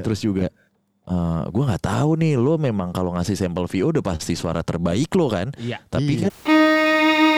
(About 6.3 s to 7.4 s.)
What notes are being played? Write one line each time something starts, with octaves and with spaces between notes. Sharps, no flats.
D#4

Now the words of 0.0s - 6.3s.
terus juga eh gue nggak tahu nih lo memang kalau ngasih sampel VO udah pasti suara terbaik lo kan? Iya. Tapi Iya.